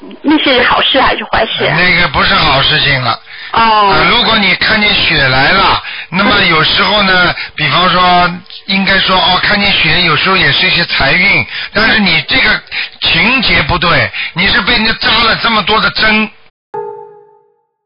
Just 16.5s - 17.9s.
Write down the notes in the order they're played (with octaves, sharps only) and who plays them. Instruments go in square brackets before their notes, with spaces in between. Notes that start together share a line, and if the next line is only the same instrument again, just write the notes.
[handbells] G#4 A#4 G#5 A5